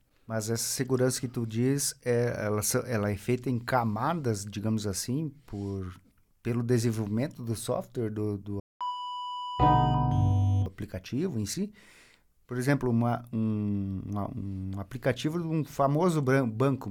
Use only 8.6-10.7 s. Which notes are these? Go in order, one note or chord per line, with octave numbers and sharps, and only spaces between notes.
B5
A#1 B2 D3 B3 D#4
G2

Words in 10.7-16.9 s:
aplicativo em si. Por exemplo, uma, um, uma, um aplicativo de um famoso banco,